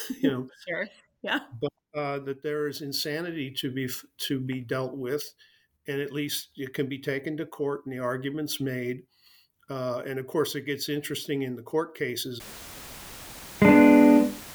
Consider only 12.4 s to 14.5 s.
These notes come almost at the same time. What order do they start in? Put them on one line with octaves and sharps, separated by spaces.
G#3 D4 B3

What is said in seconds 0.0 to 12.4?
you know. Sure. Yeah. But uh, that there is insanity to be to be dealt with, and at least it can be taken to court and the arguments made. Uh, and of course, it gets interesting in the court cases.